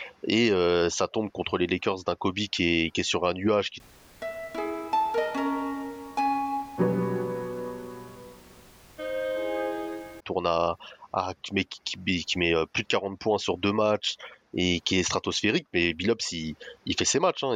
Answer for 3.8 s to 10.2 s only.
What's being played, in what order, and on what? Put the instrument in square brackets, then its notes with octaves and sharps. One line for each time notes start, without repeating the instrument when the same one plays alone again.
[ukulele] E5
E4 G#4
A5
A#4 D#5
C#4 A#4
C#4 G#5
[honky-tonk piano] B2 F#3 G3 B3
[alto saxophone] D#4 [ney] C5
[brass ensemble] E4 G#4